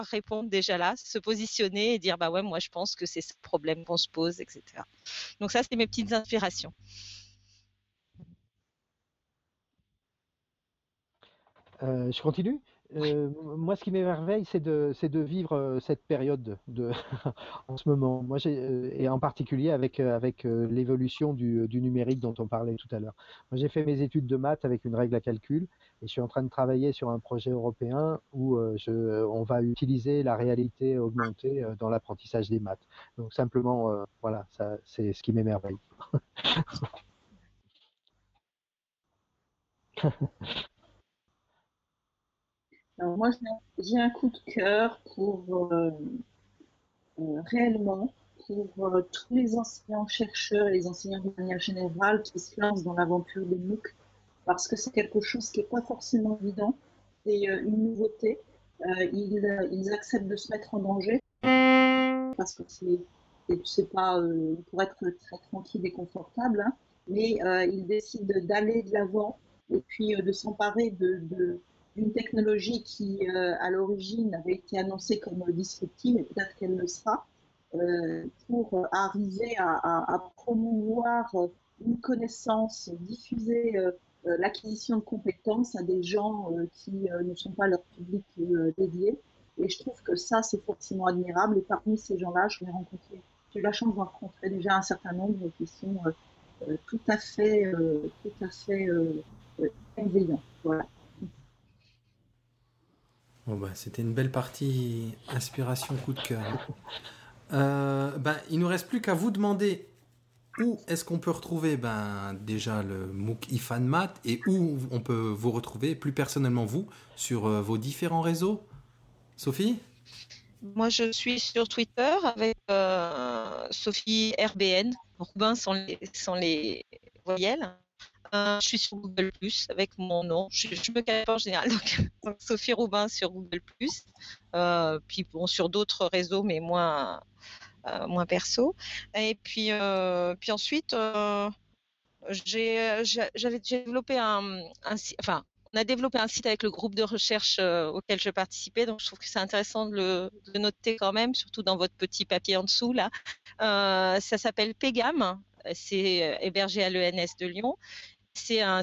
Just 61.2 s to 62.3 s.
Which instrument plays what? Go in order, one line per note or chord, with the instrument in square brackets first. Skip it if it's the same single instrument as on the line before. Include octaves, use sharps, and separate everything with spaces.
[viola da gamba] C4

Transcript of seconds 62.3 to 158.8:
parce que c'est pas pour être très tranquille et confortable, hein, mais ils décident d'aller de l'avant et puis de s'emparer de d'une technologie qui, à l'origine, avait été annoncée comme disruptive, et peut-être qu'elle le sera, euh, pour arriver à, à, à, promouvoir une connaissance, diffuser euh, l'acquisition de compétences à des gens qui ne sont pas leur public dédié. Et je trouve que ça, c'est forcément admirable. Et parmi ces gens-là, je vais rencontrer, j'ai eu la chance de rencontrer déjà un certain nombre qui sont euh, euh tout à fait, euh, tout à fait euh, bienveillants. Voilà. Bon bah, c'était une belle partie inspiration coup de cœur. Euh, ben, il nous reste plus qu'à vous demander où est-ce qu'on peut retrouver ben, déjà le MOOC IFANMAT et où on peut vous retrouver plus personnellement vous sur euh, vos différents réseaux? Sophie? Moi, je suis sur Twitter avec euh, Sophie RBN. Sans les voyelles. Je suis sur Google Plus avec mon nom. Je, me cache pas en général. Donc, Sophie Robin sur Google Plus. Euh, puis bon, sur d'autres réseaux, mais moins, euh, moins perso. Et puis, euh, puis ensuite, j'avais développé un, enfin, on a développé un site avec le groupe de recherche auquel je participais, donc je trouve que c'est intéressant de le noter quand même, surtout dans votre petit papier en dessous là. Ça s'appelle Pegam, c'est hébergé à l'ENS de Lyon. C'est un